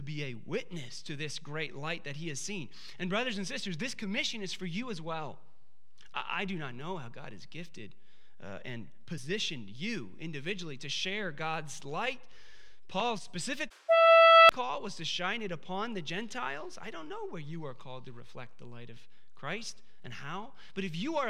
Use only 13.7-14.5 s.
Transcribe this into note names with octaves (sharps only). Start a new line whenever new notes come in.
E5